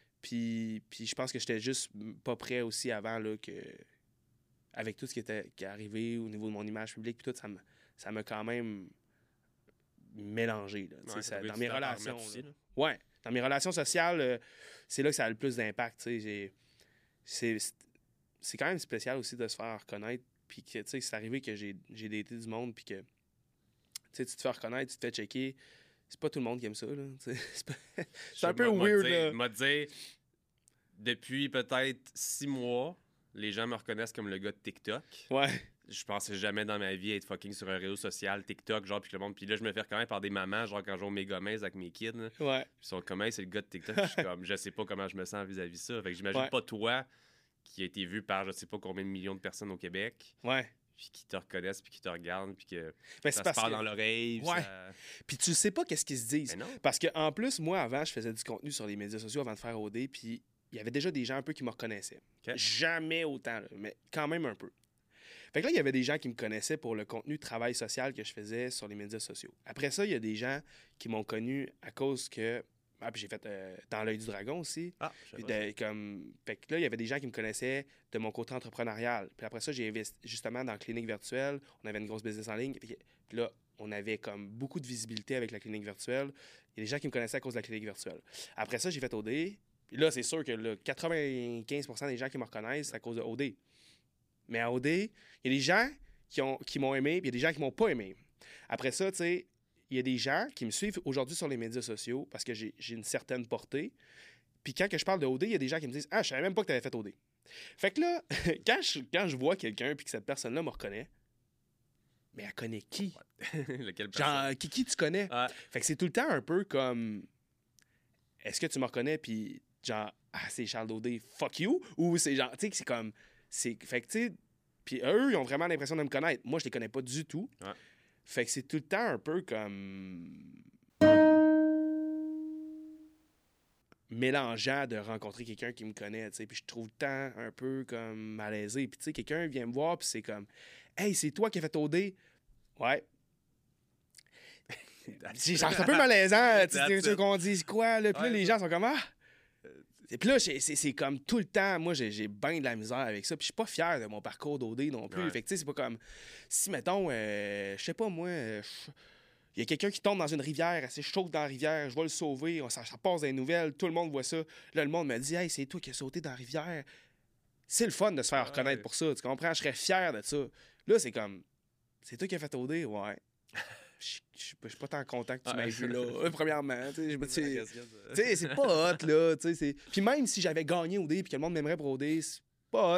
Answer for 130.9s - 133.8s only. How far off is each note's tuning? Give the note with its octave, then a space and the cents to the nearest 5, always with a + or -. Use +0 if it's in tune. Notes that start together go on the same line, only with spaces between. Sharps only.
D#4 +5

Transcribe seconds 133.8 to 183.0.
mélangeant de rencontrer quelqu'un qui me connaît, tu sais. Puis je trouve le temps un peu comme malaisé. Puis tu sais, quelqu'un vient me voir, puis c'est comme Hey, c'est toi qui as fait OD? Ouais. C'est genre, c'est un peu malaisant, tu sais, qu'on dise quoi, là. Puis Ouais, les gens sont comme Ah! Et puis là, c'est- comme tout le temps, moi, j'ai bien de la misère avec ça. Puis je suis pas fier de mon parcours d'OD non plus. Ouais. Fait que tu sais, c'est pas comme si, mettons, euh, je sais pas, moi, euh, il y a quelqu'un qui tombe dans une rivière, assez chaude dans la rivière, je vais le sauver, on, ça, ça passe les nouvelles, tout le monde voit ça. Là, le monde me dit, hey, c'est toi qui as sauté dans la rivière. C'est le fun de se faire Ouais. reconnaître pour ça, tu comprends? Je serais fier de ça. Là, c'est comme, c'est toi qui as fait OD, ouais. Je suis pas- tant content que tu Ouais. m'aies vu là, euh, premièrement. tu sais, C'est euh. tu sais, c'est pas hot, là. Puis même si j'avais gagné OD puis que le monde m'aimerait pour OD, c'est pas